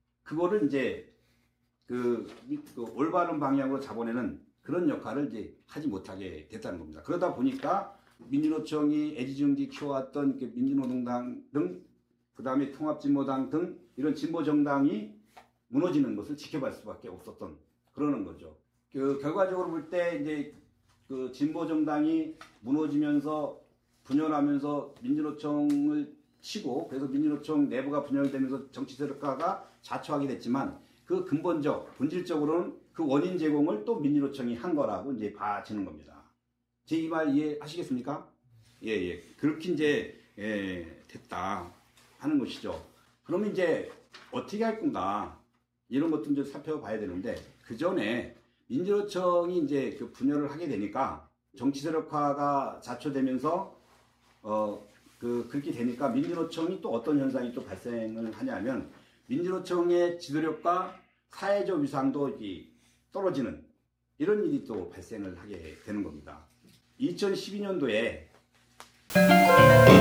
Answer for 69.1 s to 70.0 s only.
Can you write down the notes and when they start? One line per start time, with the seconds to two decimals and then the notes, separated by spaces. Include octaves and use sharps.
69.15 F#3 D5 F#5
69.29 D4 F4 F5
69.45 B4 C5 F#5 A5
69.57 D#2 A#2 D3 C#5
69.70 E5 F#5 B5
69.87 B1 F#2 D#3 A3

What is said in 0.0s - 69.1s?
그거를 이제 그, 미- 그 올바른 방향으로 잡아내는 그런 역할을 이제 하지 못하게 됐다는 겁니다. 그러다 보니까 민주노총이 애지중지 키워왔던 그 민주노동당 등, 그 다음에 통합진보당 등 이런 진보정당이 무너지는 것을 지켜볼 수밖에 없었던 그러는 거죠. 그 결과적으로 볼때 이제 그 진보정당이 무너지면서 분열하면서 민주노총을 치고 그래서 민주노총 내부가 분열되면서 정치 세력화가 자초하게 됐지만 그 근본적 본질적으로는 그 원인 제공을 또 민주노총이 한 거라고 이제 봐지는 겁니다. 제이말 이해하시겠습니까? 예, 예. 그렇게 이제 예, 됐다 하는 것이죠. 그러면 이제 어떻게 할 건가 이런 것도 이제 살펴봐야 되는데 그 전에 민주노총이 이제 그 분열을 하게 되니까 정치 세력화가 자초되면서 어그 그렇게 되니까 민주노총이 또 어떤 현상이 또 발생을 하냐면 민주노총의 지도력과 사회적 위상도 이렇게 떨어지는 이런 일이 또 발생을 하게 되는 겁니다. 2012년도에